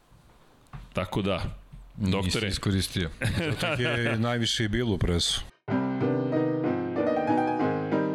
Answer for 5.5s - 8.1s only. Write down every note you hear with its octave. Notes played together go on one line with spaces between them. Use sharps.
C2 C3 G3 C4
C3 D#3 B3 D4
C3 D#3 B3 D#4 D#5
G#2 F3 C4
D#2 D#3 B3 D4 D5
D#5
G5
B2 B3 D#4 G#5
G5
G#5
G#2 D#3 G#3 C4
D#3 G3 C4 D#4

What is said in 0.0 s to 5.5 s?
Tako da, Doktore. Nisi iskoristio. Zato je najviše i bilo u presu.